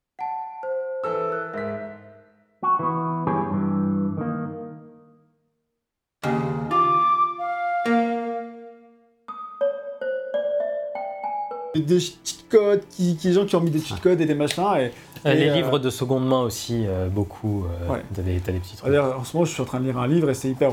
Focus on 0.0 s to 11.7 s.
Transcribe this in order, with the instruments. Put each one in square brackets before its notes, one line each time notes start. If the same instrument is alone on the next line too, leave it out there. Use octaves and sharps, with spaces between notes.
[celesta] F#5 A5
C5
[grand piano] E3 A4 E6
[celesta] A#4 F#6
[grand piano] G#2 B6 [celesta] E5
[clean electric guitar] F#4
E3 B3
G2 E4 G4 G#4 C#5 G#5
G2 E3
D#3 A#3
[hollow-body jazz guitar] D#2 C#3
[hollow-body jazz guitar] F4 [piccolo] D6
[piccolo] F5
[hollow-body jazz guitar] A#3
[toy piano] D#6
C#5
C5
D5
E5
G5
G#5
B4